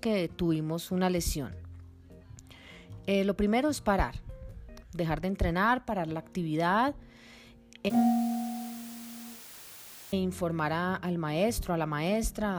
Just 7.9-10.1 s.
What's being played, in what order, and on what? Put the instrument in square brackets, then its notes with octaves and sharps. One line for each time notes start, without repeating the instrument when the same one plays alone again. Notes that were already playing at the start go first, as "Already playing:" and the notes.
[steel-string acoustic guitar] A#3 F#5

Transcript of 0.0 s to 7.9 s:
que tuvimos una lesión? Eh, lo primero es parar, dejar de entrenar, parar la actividad e